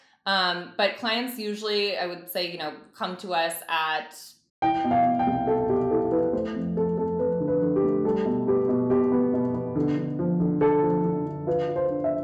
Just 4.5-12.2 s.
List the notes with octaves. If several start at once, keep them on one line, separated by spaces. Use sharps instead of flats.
E4 G5
B2
F5
B2
G5
C2
B2 A4
B2 G4
E4 A4
E4 B4
A3 C5
F2
F2 A4
F2 A4
F2 B4
D3
B4
D3
G4
A3
G3 A4
B2
B3 G4
B2
B2 G4
B3
B2
B3
D3
D3
F3
D3
D3 A4
F3
D3
D3
F4 B4
F4
C5
D4
E5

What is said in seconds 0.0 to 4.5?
Um, but clients usually i would say you know come to us at